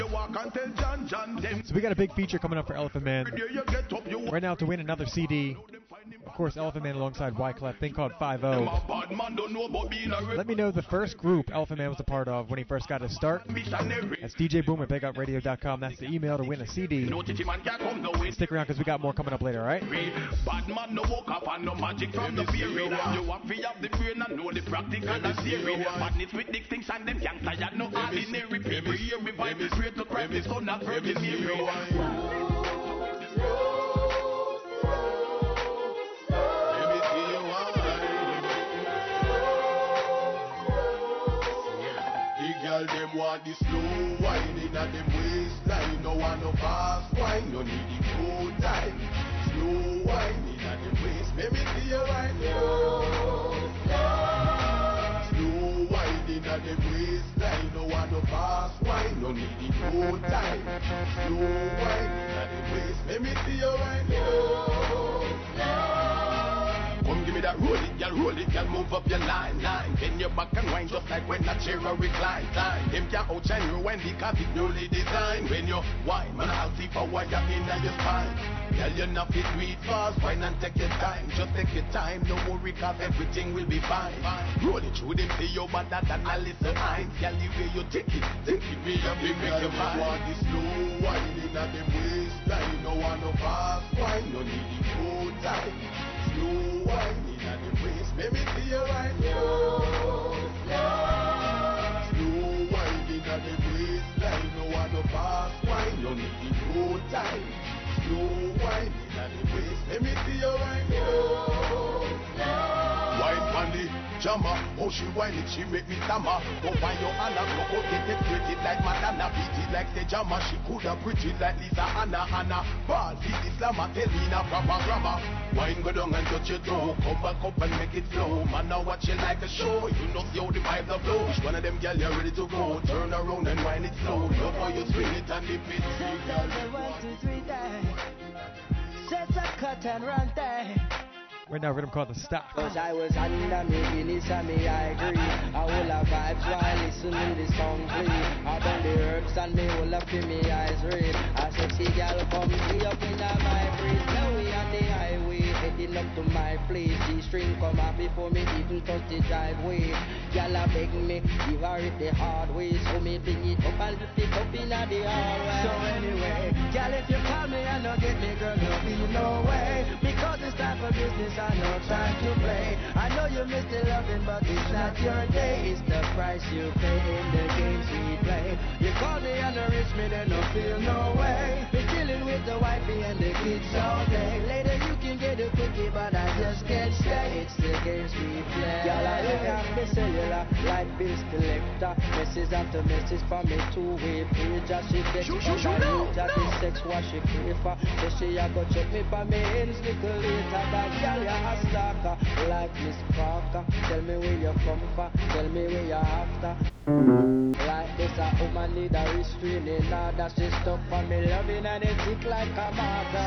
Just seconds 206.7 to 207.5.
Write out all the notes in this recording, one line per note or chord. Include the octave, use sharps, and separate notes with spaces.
D3
C3
B2
C3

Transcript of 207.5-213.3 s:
Like this a woman need a restraining order. She stuck for me loving and it tick like a marker.